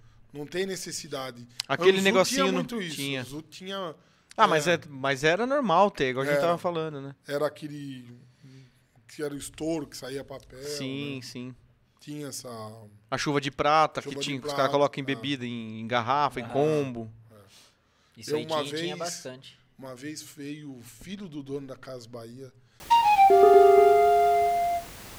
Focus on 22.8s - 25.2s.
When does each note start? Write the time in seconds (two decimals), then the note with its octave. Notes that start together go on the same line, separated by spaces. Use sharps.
22.90 A#5
23.04 G#5
23.17 G5
23.29 G4 F5
23.43 G#4
23.54 G4
23.78 G#4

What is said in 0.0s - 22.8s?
não tem necessidade. Aquele Mas o Zu negocinho tinha não muito isso. tinha. Tinha Ah, mas, é, é, mas era normal ter, igual a gente Era. tava falando, né? era aquele que era o estouro que saía papel. sim, né? sim. Tinha essa A chuva de prata, Chuva que, de tinha, que os prata, caras colocam em ah. bebida, em, em garrafa, em Ah. combo. Isso Eu aí uma tinha, tinha vez- bastante. Uma vez veio o filho do dono da Casa Bahia